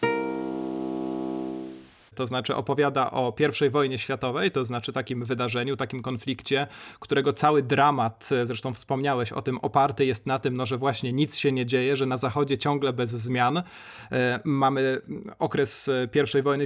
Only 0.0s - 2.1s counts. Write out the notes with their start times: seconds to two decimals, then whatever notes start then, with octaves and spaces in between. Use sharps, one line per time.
0.03 C2 A#4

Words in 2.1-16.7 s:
To znaczy, opowiada o I wojnie światowej, to znaczy takim wydarzeniu, takim konflikcie, którego cały dramat, zresztą wspomniałeś o tym, oparty jest na tym, no, że właśnie nic się nie dzieje, że na Zachodzie ciągle bez zmian. Mamy okres I wojny